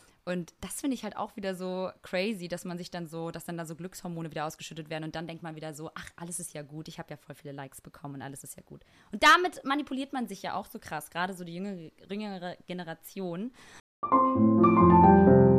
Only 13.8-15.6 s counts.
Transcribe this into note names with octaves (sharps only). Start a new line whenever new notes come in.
D6
C4 C6
A2
F3
D6
F2 C6
A5
G3 G5
C3